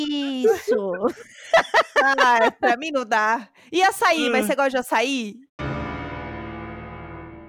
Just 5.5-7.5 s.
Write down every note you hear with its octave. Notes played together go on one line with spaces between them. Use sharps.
D#1 A1 C#3 D4 D6